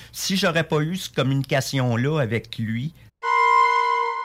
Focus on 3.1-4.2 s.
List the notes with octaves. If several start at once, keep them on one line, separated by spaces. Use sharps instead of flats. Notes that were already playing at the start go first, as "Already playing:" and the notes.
A#4 B5 C6 F#6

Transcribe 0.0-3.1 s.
Si j'aurais pas eu cette communication-là avec lui,